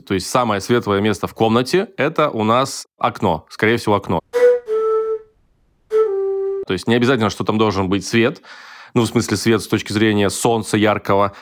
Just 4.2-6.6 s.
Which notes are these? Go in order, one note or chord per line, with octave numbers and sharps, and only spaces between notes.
B4
A4
A4
A4
G4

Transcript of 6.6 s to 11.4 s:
То есть не обязательно, что там должен быть свет, ну, в смысле свет с точки зрения солнца яркого.